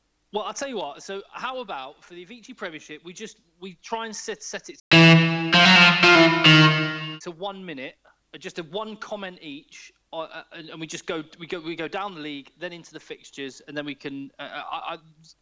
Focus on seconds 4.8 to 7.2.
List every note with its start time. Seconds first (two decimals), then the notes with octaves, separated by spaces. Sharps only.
4.93 E3
5.54 F3
5.65 F#3
5.76 F3
6.04 F3
6.15 E3
6.46 D#3